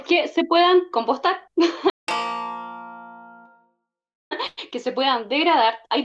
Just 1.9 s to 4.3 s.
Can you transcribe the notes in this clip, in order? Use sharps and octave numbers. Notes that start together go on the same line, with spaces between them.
F3 A#3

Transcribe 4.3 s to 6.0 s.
que se puedan degradar. Hay